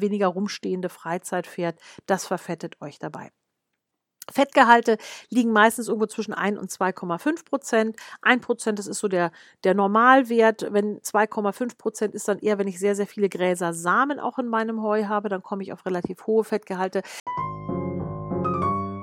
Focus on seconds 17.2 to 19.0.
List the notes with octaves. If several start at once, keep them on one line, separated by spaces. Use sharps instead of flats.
B5
G#1 C6
F#2 C#3 F3
G#1
F#2 C#3 F3
D#6
D6
G2 C#6